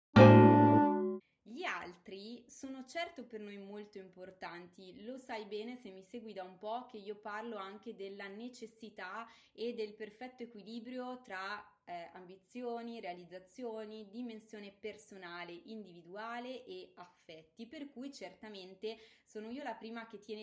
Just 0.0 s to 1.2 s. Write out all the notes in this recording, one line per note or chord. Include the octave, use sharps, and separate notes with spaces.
A2 G#3 A#3 D4 F#4 C5 G#5